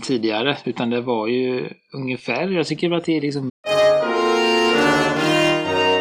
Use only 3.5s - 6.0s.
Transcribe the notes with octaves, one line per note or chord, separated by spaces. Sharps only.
F#1 D3 C4 G#4 D#5
A#3 C4 F4 F#4 A4 A#4
D#2 D3 F#3 G#3 D4
D#3 G3 D#4 F4
F#2 D#4 A#4 A#5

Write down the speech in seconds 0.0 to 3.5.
tidigare, utan det var ju ungefär, jag tycker att det är liksom